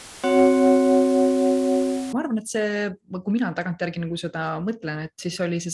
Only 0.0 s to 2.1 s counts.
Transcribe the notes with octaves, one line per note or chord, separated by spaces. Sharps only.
C4 F#4 C#5 F#5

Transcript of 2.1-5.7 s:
ma arvan, et see, kui mina tagantjärgi nagu seda mõtlen, et siis oli see